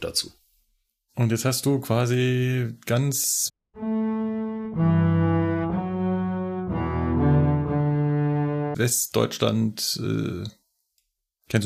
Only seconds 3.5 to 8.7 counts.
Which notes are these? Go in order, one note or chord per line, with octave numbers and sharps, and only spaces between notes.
A3
G2 E3
F#3
E2 B2 E3
D3
D3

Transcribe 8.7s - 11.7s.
Westdeutschland, äh, kennst